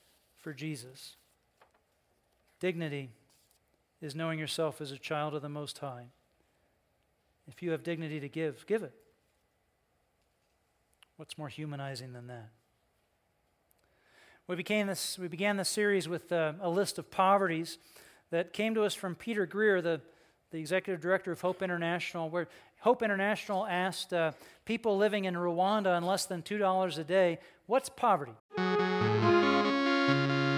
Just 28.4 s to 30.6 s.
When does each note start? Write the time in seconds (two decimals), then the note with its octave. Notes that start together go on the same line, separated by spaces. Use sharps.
28.57 F#3 G#4
28.79 F#3
29.01 A2
29.22 G#3 F4
29.43 C#4
29.65 C#4
29.86 F4
30.08 C#3
30.29 F4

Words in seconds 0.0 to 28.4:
for Jesus. Dignity is knowing yourself as a child of the Most High. If you have dignity to give, give it. What's more humanizing than that? We, began this, we began this series with uh, a list of poverties that came to us from Peter Greer, the, the executive director of Hope International, where Hope International asked uh, people living in Rwanda on less than $2 a day, What's poverty?